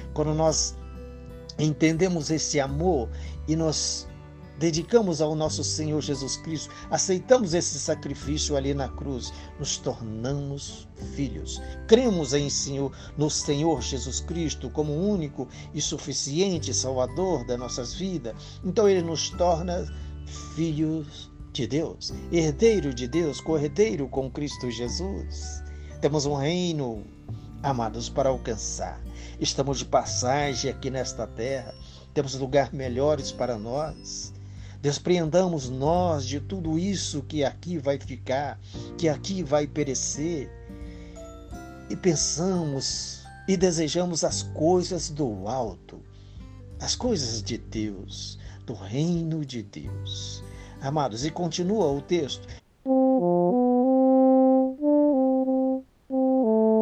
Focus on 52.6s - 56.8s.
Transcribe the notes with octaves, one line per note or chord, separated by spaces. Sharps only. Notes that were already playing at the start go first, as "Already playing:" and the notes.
C4
F3
B3
C4
D4
C4
C4
C4
A3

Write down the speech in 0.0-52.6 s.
Quando nós entendemos esse amor e nos dedicamos ao nosso Senhor Jesus Cristo, aceitamos esse sacrifício ali na cruz, nos tornamos filhos. Cremos em Senhor, no Senhor Jesus Cristo como único e suficiente Salvador das nossas vidas. Então ele nos torna filhos de Deus, herdeiro de Deus, corredeiro com Cristo Jesus. Temos um reino, amados, para alcançar. Estamos de passagem aqui nesta terra. Temos lugares melhores para nós. Despreendamos nós de tudo isso que aqui vai ficar, que aqui vai perecer. E pensamos e desejamos as coisas do alto, as coisas de Deus, do reino de Deus. Amados, e continua o texto: